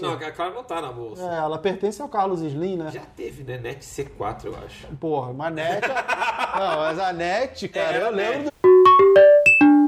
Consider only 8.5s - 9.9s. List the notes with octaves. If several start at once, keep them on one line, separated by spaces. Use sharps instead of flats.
F#4
C#6
G4
D5
E7
D4